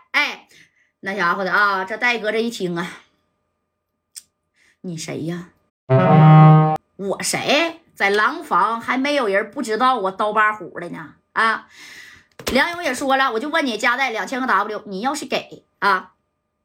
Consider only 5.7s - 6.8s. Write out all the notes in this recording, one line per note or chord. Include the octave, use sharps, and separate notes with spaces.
C3
F#3
D#3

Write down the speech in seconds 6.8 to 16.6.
我谁？在廊坊还没有人不知道我刀疤虎的呢。啊，梁勇也说了，我就问你，加带两千个 W，你要是给啊，